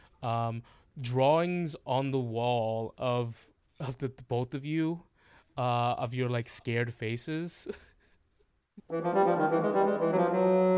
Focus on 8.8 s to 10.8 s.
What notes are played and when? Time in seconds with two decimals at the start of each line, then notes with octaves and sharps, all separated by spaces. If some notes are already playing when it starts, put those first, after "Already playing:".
8.91 E3
9.03 F3
9.14 G3
9.26 F3
9.37 D#3
9.50 E3
9.62 G#3
9.74 G3
9.85 G#3
10.00 E3
10.12 F#3
10.16 F3
10.32 F#3